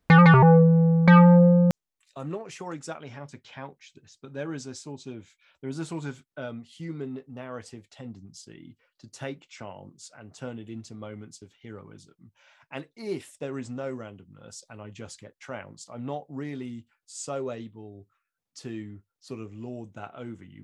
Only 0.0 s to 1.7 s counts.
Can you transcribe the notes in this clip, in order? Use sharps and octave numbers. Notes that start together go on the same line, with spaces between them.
E3
F3
E3
C3
E3
F3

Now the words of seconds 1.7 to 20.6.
I'm not sure exactly how to couch this, but there is a sort of there is a sort of um, human narrative tendency to take chance and turn it into moments of heroism. And if there is no randomness and I just get trounced, I'm not really so able to sort of lord that over you.